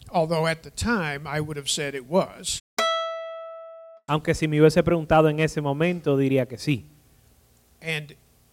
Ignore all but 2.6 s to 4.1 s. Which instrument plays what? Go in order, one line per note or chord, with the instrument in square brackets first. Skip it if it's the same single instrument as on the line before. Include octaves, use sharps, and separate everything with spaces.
[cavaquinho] E5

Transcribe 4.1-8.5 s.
Aunque si me hubiese preguntado en ese momento diría que sí. And